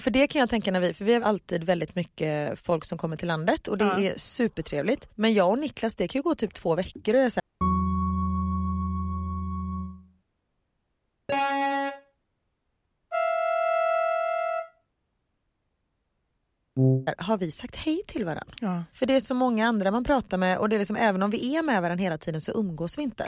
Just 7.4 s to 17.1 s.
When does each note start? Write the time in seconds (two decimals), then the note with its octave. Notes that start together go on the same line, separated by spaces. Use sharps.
7.61 E2 F#3 C#6
11.30 C#5 G#5
13.12 E5 F5
16.77 C3